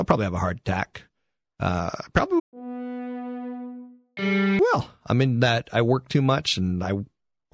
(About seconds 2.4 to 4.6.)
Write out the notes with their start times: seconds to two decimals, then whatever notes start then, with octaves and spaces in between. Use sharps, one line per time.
2.54 B3
4.19 G3 G#4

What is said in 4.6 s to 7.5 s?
will. I mean, that I work too much and I am